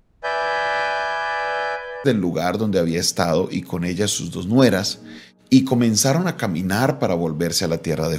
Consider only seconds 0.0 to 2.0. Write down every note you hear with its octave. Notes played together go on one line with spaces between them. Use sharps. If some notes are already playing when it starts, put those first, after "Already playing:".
B4 D5 E5 G#5 G6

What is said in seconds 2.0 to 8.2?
del lugar donde había estado y con ella sus dos nueras, y comenzaron a caminar para volverse a la tierra de